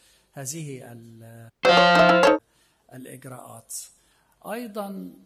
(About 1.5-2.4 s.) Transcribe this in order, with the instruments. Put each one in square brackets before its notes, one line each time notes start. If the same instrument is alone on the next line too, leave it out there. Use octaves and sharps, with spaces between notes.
[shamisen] F#3 [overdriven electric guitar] C5 F5
[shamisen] C#5
D#4 E5
E4
D#4 A4 C#5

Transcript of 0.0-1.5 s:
هذه